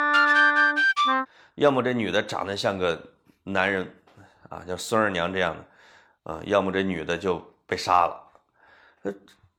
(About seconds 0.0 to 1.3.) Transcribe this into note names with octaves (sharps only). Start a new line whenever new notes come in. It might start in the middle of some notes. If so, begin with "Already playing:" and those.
Already playing: D4
F6
A6
G6
G6
G6
D6
C4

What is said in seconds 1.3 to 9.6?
要么这女的长得像个男人啊，像孙二娘这样的啊；要么这女的就被杀了。呃，